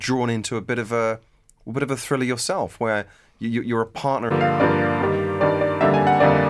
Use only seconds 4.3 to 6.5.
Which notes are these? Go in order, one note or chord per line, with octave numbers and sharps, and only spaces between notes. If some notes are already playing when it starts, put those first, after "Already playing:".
Already playing: G2 D3 F3 A#3
F5
G2 D3 F3 A#3 D5
G2 D#3 G3
G2 D#3 G3 D5
D5
F2 D3 G3 A#3 E5
G#5
F#5
F2 D3 G3 A#3 D5